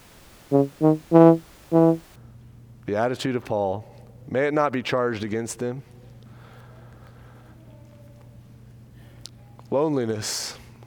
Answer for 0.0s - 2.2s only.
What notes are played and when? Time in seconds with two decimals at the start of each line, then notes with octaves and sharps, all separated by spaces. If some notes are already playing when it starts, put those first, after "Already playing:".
0.52 C#3
0.82 D#3
1.12 E3
1.72 E3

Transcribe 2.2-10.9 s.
the attitude of Paul. May it not be charged against them. Loneliness,